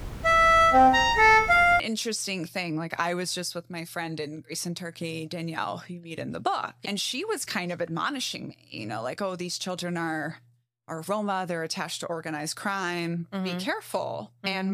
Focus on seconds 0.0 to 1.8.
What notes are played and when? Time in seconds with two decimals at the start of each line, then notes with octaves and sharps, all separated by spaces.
0.25 E5
0.73 C4
0.93 A#5
1.17 A4
1.49 F5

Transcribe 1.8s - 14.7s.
interesting thing. Like I was just with my friend in Greece and Turkey, Danielle, who you meet in the book, and she was kind of admonishing me. You know, like, oh, these children are are Roma. They're attached to organized crime. Be Mhm. careful. And